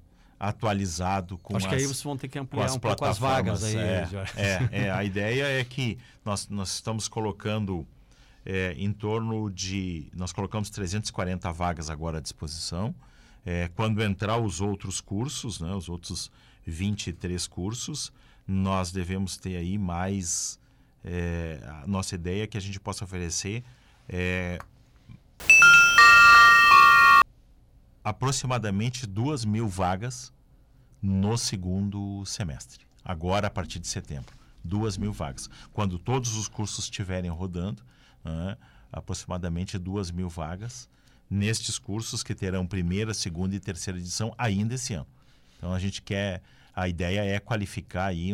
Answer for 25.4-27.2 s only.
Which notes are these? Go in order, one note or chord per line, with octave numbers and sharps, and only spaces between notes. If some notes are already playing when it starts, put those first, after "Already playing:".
E7
F6
E7
D6 A#6
F6
C#6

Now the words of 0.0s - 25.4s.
tá atualizado com Acho as, que aí vocês vão ter que ampliar um pouco as vagas aí, é, é, é, a ideia é que nós, nós estamos colocando é, em torno de... Nós colocamos 340 vagas agora à disposição. É, quando entrar os outros cursos, né, os outros 23 cursos, nós devemos ter aí mais. É, a nossa ideia é que a gente possa oferecer é,